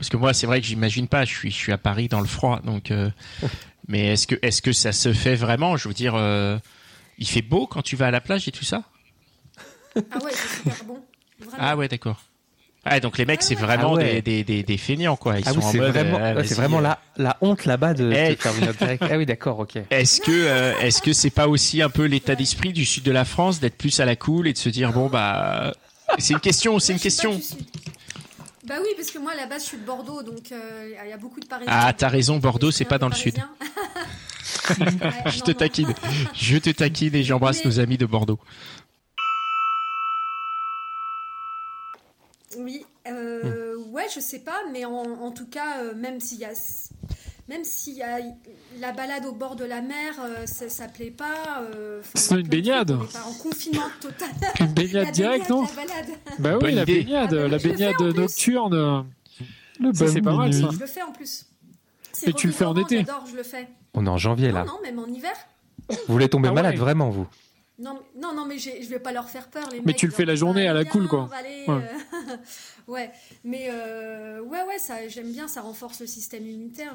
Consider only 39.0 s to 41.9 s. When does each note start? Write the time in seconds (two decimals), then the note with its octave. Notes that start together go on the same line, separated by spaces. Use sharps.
39.18 C#6 E6 D7 E7 F#7